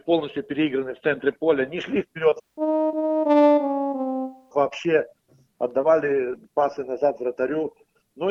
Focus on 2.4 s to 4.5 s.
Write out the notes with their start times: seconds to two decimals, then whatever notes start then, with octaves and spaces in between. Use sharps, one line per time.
2.59 D#4
2.93 D#4
3.26 D4
3.60 C#4
3.94 C4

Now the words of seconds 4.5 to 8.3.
вообще, отдавали пасы назад вратарю. Ну